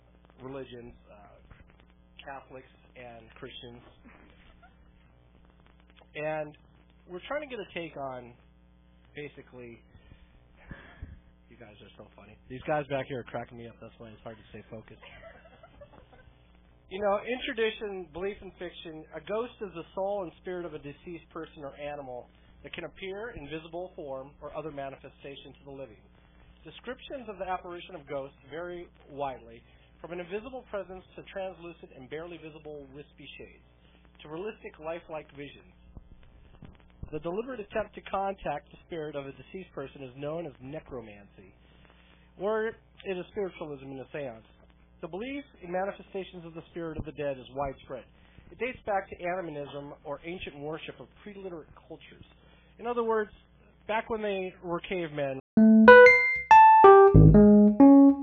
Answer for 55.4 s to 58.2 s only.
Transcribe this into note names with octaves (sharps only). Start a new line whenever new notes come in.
A3
B4
C7
A5
G4
G#1
G#3
C#4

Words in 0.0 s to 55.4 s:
religions, uh, Catholics and Christians, and we're trying to get a take on basically. You guys are so funny. These guys back here are cracking me up. That's why it's hard to stay focused. You know, in tradition, belief in fiction, a ghost is the soul and spirit of a deceased person or animal that can appear in visible form or other manifestation to the living. Descriptions of the apparition of ghosts vary widely, from an invisible presence to translucent and barely visible wispy shades, to realistic lifelike visions. The deliberate attempt to contact the spirit of a deceased person is known as necromancy, or it is spiritualism in a seance. The belief in manifestations of the spirit of the dead is widespread. It dates back to animism or ancient worship of pre-literate cultures. In other words, back when they were cavemen